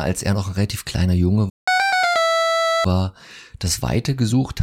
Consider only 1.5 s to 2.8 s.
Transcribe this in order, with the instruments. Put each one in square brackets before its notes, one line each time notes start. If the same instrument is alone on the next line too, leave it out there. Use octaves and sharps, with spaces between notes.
[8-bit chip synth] F#5
G5
F#5
F5
E5